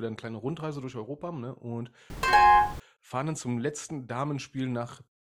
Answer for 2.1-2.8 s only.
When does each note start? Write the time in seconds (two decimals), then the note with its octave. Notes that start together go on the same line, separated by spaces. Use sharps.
2.23 C5
2.28 F#4
2.33 G#5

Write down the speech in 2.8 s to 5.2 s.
fahren dann zum letzten Damenspiel nach